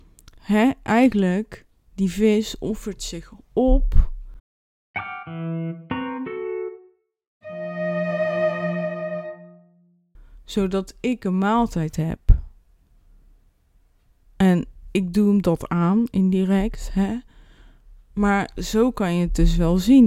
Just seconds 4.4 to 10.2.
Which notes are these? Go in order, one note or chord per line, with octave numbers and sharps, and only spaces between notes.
F#5 G5 A5 D6 F6
E3
C4 B4 A#5 C#6
F#4 A4
F3 D#5